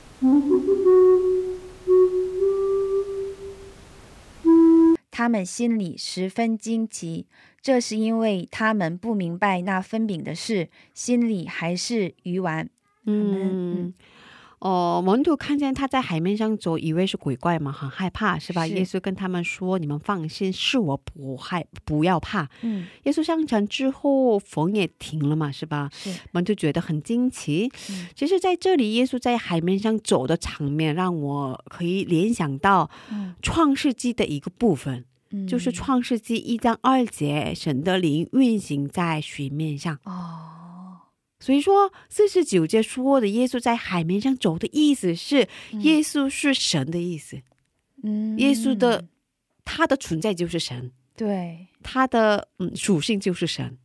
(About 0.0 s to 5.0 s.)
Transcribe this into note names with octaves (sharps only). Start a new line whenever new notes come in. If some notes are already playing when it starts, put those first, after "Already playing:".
C4
D4
F#4
G4
F#4
F#4
G4
E4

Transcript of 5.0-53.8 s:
他们心里十分惊奇，这是因为他们不明白那分饼的事，心里还是鱼丸。嗯嗯，哦，门徒看见他在海面上走，以为是鬼怪嘛，很害怕，是吧？是耶稣跟他们说：“你们放心，是我，不害，不要怕。嗯，”耶稣上船之后，风也停了嘛，是吧？是，门徒觉得很惊奇。嗯其实，在这里，耶稣在海面上走的场面，让我可以联想到嗯创世纪的一个部分，嗯就是创世纪一章二节，神的灵运行在水面上。哦，所以说，四十九节说的耶稣在海面上走的意思是，耶稣是神的意思。嗯，耶稣的他的存在就是神，对，他的嗯属性就是神。